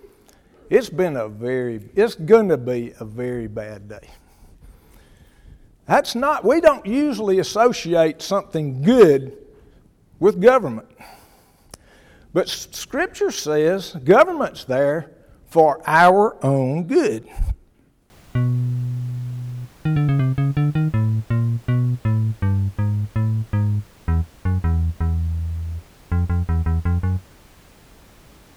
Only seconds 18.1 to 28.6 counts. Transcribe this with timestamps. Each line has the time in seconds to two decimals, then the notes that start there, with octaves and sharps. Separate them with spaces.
18.35 B2
19.85 D#3
19.96 D3
20.09 C#3
20.19 C3
20.38 C#3
20.57 D3
20.75 D#3
20.94 A2
21.30 A#2
21.68 B2
22.05 A2
22.42 G2
22.79 G#2
23.16 A2
23.53 G#2
24.08 E2
24.45 F#2
24.64 E2
25.01 E2
26.12 F2
26.30 F2
26.49 E2
26.66 E2
26.85 F2
27.03 F#2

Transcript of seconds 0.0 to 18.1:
it's been a very, it's going to be a very bad day. That's not, we don't usually associate something good with government. But Scripture says government's there for our own good.